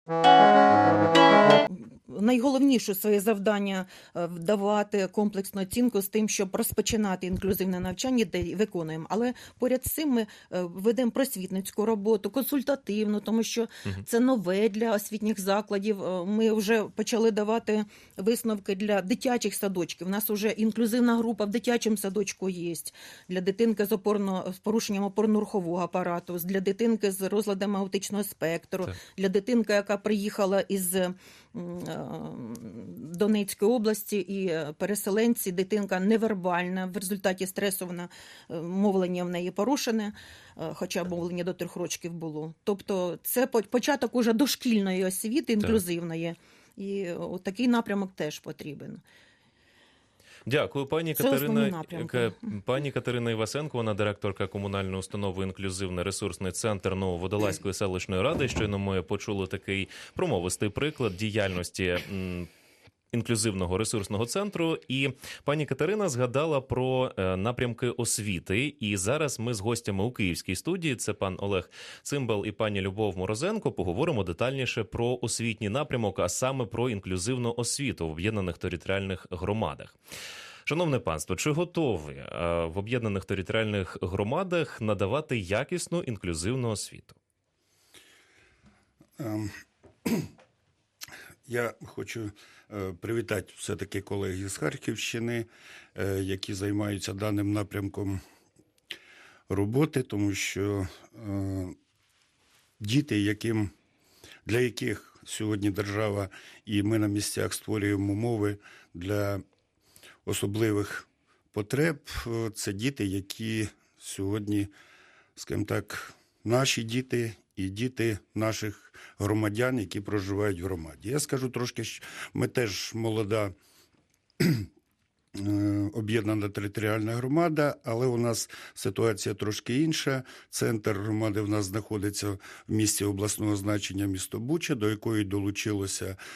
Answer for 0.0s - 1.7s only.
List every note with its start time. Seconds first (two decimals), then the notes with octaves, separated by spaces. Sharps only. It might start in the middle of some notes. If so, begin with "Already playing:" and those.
0.09 E3
0.24 C#4 F#4
0.39 G#3
0.54 C#4
0.70 G#2
0.84 E3
0.99 E3
1.15 C#4 E4
1.30 G#3
1.45 D3
1.50 D4